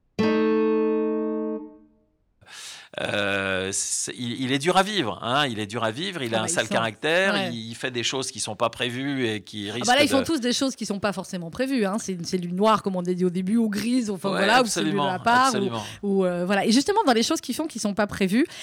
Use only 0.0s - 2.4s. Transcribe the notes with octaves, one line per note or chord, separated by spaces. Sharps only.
A3 D#4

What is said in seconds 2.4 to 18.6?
euh, il, il est dur à vivre. Hein, il est dur à vivre. Il a Ah un bah, sale sont- caractère. ouais. Il, fait des choses qui sont pas prévues et qui Ah risquent. bah là, ils de- font tous des choses qui sont pas forcément prévues. Hein. C'est c'est du noir, comme on a dit au début, ou grise, enfin Ouais, voilà, ou la part, ou, absolument. ou, euh, voilà. Et justement, dans les choses qu'ils font qui sont pas prévues,